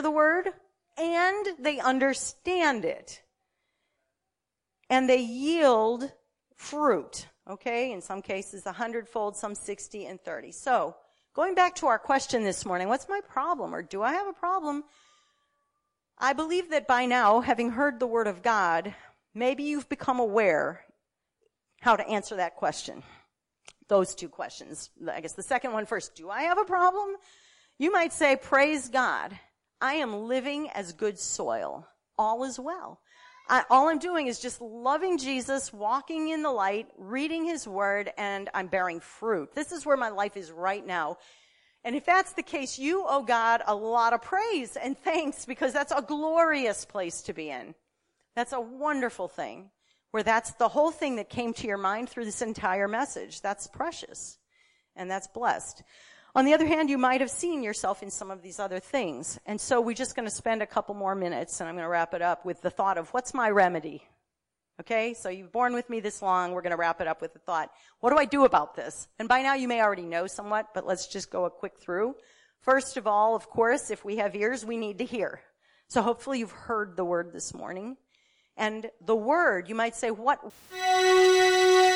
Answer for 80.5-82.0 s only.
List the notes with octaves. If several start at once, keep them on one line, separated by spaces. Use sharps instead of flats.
F#4 B6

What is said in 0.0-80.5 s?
the word and they understand it. And they yield fruit. Okay, in some cases a hundredfold, some 60 and 30. So, going back to our question this morning, what's my problem or do I have a problem? I believe that by now, having heard the word of God, maybe you've become aware how to answer that question. Those two questions. I guess the second one first. Do I have a problem? You might say, praise God. I am living as good soil. All is well. I, all I'm doing is just loving Jesus, walking in the light, reading his word, and I'm bearing fruit. This is where my life is right now. And if that's the case, you owe God a lot of praise and thanks because that's a glorious place to be in. That's a wonderful thing where that's the whole thing that came to your mind through this entire message. That's precious and that's blessed. On the other hand, you might have seen yourself in some of these other things. And so we're just going to spend a couple more minutes and I'm going to wrap it up with the thought of what's my remedy? Okay, so you've borne with me this long. We're going to wrap it up with the thought, what do I do about this? And by now you may already know somewhat, but let's just go a quick through. First of all, of course, if we have ears, we need to hear. So hopefully you've heard the word this morning. And the word, you might say, what